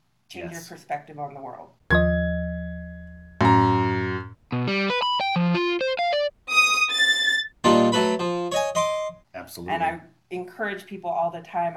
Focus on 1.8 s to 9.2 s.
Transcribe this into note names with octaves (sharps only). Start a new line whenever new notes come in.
D#2 F3 D#5 G#6
F#2 A2 A#5
B2
G3
B4
B5
G5
F3
F4
C5
F5
D5
D#6
A6
A#2 G3 D4 D#4 F4
F#3 A3 A4 B4 B5
F3
C#5 D#5 G#5
D#5 C6 D6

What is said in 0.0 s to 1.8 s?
change Yes. your perspective on the world.